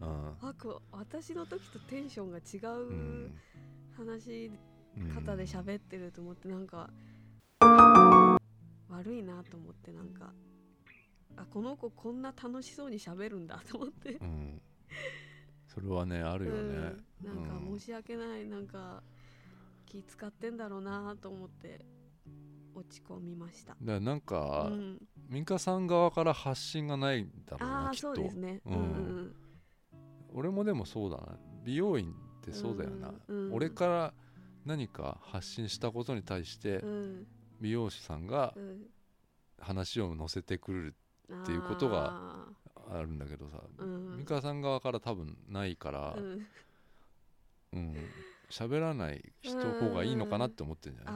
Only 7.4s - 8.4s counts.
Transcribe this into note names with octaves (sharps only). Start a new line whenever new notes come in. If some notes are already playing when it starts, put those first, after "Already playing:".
A#3 D6
D#6
F#3 D6
C#6